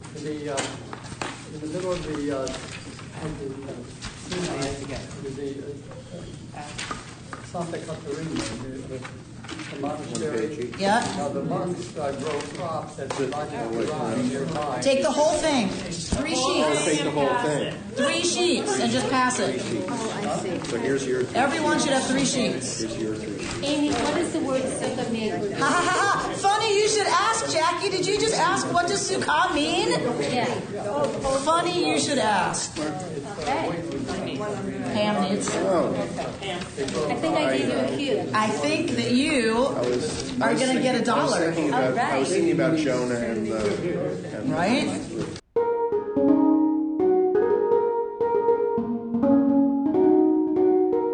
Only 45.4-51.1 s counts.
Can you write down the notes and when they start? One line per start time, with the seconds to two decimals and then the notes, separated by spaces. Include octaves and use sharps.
45.56 A#4
45.92 G#4
46.17 C#4
46.28 D#4
47.00 F#4
47.35 G#4
47.42 A#4
47.50 G#4
47.72 A#4
48.21 A#4
48.35 G#4
48.48 A#4
48.78 A#3
49.14 A#3
49.23 C#4
49.32 A#3
49.49 C#4
49.86 D#4
49.94 F#4
50.04 D#4
50.47 D#4
50.56 F#4
50.93 A#4